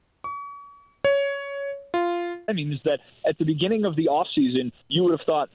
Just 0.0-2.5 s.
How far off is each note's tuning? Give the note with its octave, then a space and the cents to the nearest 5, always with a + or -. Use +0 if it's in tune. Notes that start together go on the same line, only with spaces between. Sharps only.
C#6 +40
C#5 +10
F4 -10